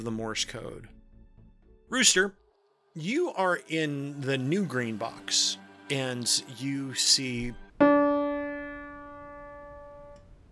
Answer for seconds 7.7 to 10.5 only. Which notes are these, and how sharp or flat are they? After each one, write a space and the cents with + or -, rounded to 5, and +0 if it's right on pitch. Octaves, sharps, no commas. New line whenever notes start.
D4 -30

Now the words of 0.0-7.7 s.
the Morse code. Rooster, you are in the new green box and you see